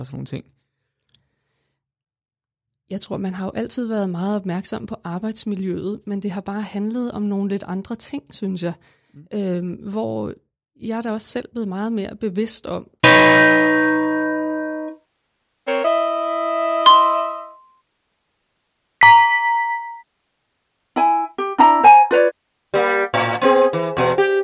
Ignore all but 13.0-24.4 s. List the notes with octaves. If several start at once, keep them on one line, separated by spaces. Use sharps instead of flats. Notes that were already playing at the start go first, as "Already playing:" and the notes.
D#4 B4 C#5
C4 A#4 C#5
E4 D#5 E5
C6
A#5 B6
E4 G#5
G4
D4 E4 A#5
C5 G#5 A#5
F4 B4 C#5 D5
G3 A#3
A2
B3 C4 G#4
E3
E2 B2
G4